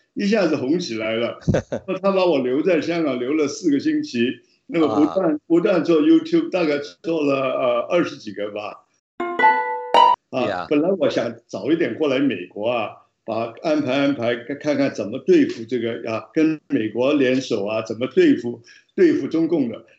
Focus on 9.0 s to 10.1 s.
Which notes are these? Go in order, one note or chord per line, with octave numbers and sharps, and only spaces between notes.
F4
B4 A5
A#5 B5